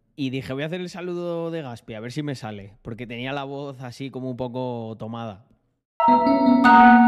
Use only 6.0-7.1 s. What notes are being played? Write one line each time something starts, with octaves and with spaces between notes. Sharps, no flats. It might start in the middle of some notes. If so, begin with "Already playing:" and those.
Already playing: E5 A#5 E6
B3
C#4
B3
A#3 F#5 A#5 D#6 F#6